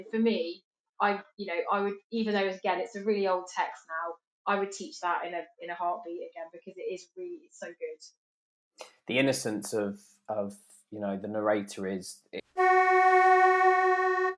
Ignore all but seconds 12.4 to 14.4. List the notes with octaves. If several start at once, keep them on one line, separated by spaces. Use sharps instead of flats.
F#4 F#5